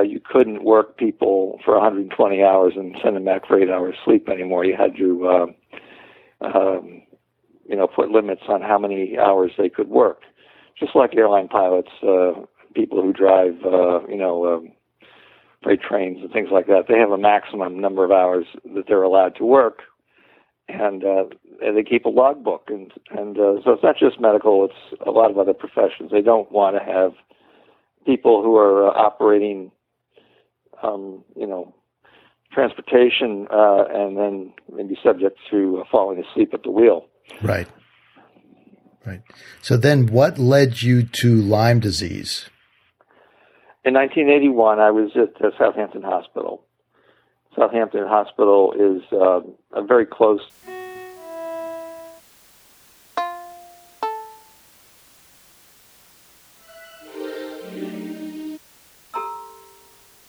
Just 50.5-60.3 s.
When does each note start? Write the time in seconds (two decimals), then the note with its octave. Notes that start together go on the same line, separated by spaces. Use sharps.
50.65 F#4
51.20 E4
53.17 F4
54.03 A4
56.55 E5 F#6
56.99 D#4 G4 A4 A#4 C5
57.60 F#3 A3 D4 D#4 G4
57.88 D#4
59.14 G4 A4 A#5 C6 E6